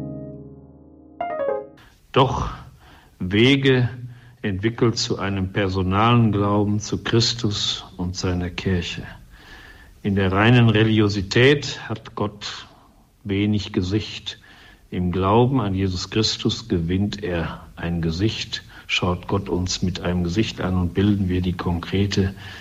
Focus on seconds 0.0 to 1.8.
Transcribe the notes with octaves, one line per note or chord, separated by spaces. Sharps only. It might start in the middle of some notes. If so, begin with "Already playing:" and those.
Already playing: D#2 C#3 G#3 C4 D#5
F5
D#5
C#5
G#4 C5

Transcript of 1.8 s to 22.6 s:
doch Wege entwickelt zu einem personalen Glauben zu Christus und seiner Kirche. In der reinen Religiosität hat Gott wenig Gesicht. Im Glauben an Jesus Christus gewinnt er ein Gesicht, schaut Gott uns mit einem Gesicht an und bilden wir die konkrete